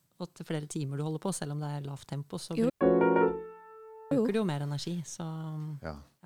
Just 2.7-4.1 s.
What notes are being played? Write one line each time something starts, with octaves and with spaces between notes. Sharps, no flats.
F3 A3 C#4 F#4 B4 C#5
A#4
A#4
A4